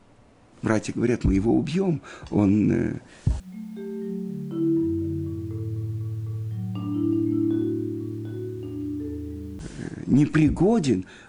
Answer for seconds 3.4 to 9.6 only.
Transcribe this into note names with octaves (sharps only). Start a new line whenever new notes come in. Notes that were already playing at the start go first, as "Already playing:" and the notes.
Already playing: F#3
A3
A3 G4
F#3
D3
D3 E4
F#2
D3
A2
A2
A2
A2
A2
F#3
A3 D4
E4
A2
D4
A3
E4
A2 F#4
A2
A2
C#3 F#4
E2
D4
E2
E2 A4
G3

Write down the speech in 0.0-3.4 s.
братья говорят, мы его убьем, он э,